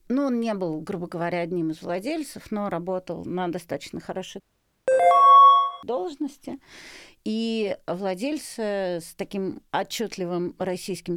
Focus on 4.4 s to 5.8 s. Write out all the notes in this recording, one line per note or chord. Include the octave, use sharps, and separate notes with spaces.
C5
F5
C#6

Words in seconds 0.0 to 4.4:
Ну, он не был, грубо говоря, одним из владельцев, но работал на достаточно хорошей